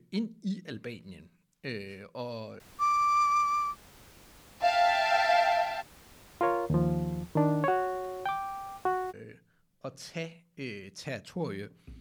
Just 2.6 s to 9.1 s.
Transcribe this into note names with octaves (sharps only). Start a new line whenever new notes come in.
D6
E5 F5 G5 A5
F4 A#4 C#5
D#2 F3
D#3 D4
F#4 C#5
G5 D6
F#4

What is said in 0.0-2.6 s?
ind i Albanien øh, og,